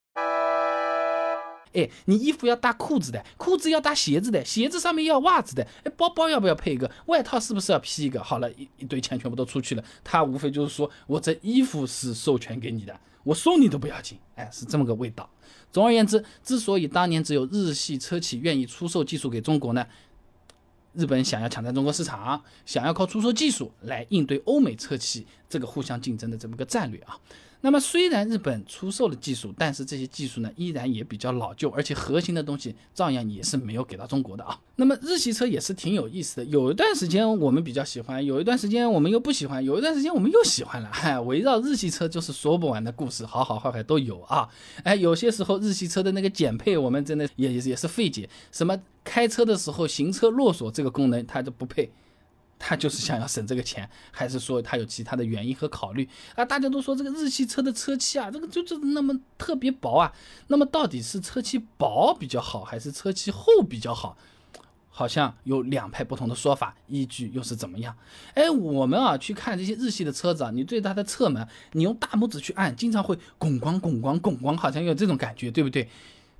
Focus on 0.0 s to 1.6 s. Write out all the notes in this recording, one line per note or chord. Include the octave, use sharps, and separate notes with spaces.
E4 B4 D5 E5 G5 G#5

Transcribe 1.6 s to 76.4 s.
哎，你衣服要搭裤子的，裤子要搭鞋子的，鞋子上面要袜子的。哎，包包要不要配一个？外套是不是要披一个？好了，一一堆钱全部都出去了。他无非就是说我这衣服是授权给你的，我送你都不要紧。哎，是这么个味道。总而言之，之所以当年只有日系车企愿意出售技术给中国呢？日本想要抢占中国市场，想要靠出售技术来应对欧美车企这个互相竞争的这么个战略啊。那么虽然日本出售了技术，但是这些技术呢依然也比较老旧，而且核心的东西照样也是没有给到中国的啊。那么日系车也是挺有意思的，有一段时间我们比较喜欢，有一段时间我们又不喜欢，有一段时间我们又喜欢了。嗨，围绕日系车就是说不完的故事，好好坏坏都有啊。哎，有些时候日系车的那个减配，我们真的也也是费解，什么开车的时候行车落锁这个功能它就不配。他就是想要省这个钱， 还是说他有其他的原因和考虑啊？大家都说这个日系车的车漆啊，这个就就那么特别薄啊。那么到底是车漆薄比较好，还是车漆厚比较好？好像有两派不同的说法，依据又是怎么样？哎，我们啊去看这些日系的车子啊，你对它的侧门，你用大拇指去按，经常会拱光拱光拱光，好像有这种感觉，对不对？